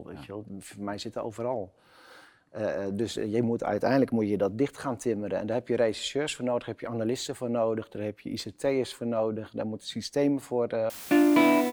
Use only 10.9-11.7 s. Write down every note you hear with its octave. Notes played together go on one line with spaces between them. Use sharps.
D4 F4
B3 E4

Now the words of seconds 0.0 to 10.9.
Weet je wel. Voor mij zit het overal. Eh, eh, dus je moet uiteindelijk moet je dat dicht gaan timmeren. En daar heb je rechercheurs voor nodig, daar heb je analisten voor nodig, daar heb je ICT'ers voor nodig, daar moeten systemen voor